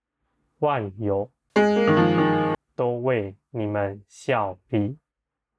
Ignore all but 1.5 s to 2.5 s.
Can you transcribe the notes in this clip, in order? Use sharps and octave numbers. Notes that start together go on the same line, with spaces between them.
G#3
A#3
D#3
F3
D#3